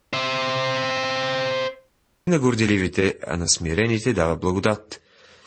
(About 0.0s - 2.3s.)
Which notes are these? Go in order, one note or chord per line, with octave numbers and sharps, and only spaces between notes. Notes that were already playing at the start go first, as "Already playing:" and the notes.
C5 E5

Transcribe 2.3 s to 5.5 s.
на горделивите, а на смирените дава благодат.